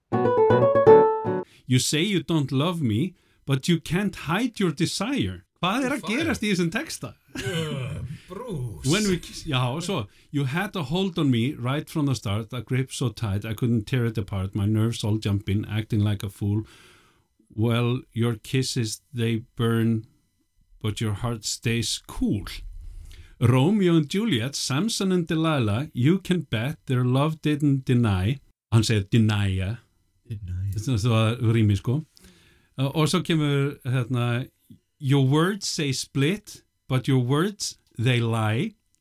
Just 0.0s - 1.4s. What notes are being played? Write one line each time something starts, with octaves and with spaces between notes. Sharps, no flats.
B2 F#3 B3 F#4
B4
A4
B2 F#3 B3 B4
C#5
C#5
D3 F#3 B3 A4
D3 F#3 B3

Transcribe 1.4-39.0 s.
You say you don't love me But you can't hide your desire. Hvað er að Fire. gerast í þessum texta? Uh, Bruce. When we já, svo You had a hold on me right from the start A grip so tight I couldn't tear it apart My nerves all jumping Acting like a fool Well, your kisses they burn But your heart stays cool Romeo and Juliet, Samson and Delilah, you can bet their love didn't deny. Hann segir deny, það var rými sko. Uh, og svo kemur hérna, your words say split, but your words they lie.